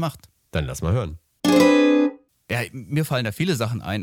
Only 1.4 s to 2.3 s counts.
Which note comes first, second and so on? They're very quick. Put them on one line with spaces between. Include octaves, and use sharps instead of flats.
D4 G#4 C5 C4 B4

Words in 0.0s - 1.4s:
macht. Dann lass mal hören.